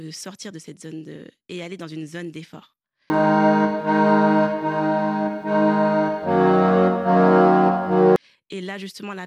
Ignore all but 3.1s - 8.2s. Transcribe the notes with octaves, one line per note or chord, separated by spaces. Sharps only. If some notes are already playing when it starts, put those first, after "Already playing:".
Already playing: D#3 G#3 D#4
D#3 G#3 D#4
D#3 G#3 D#4
D#3 G#3 D#4
F#2 D#3 F#3 A#3
F#2 D#3 F#3 A#3
F#2 D#3 F#3 A#3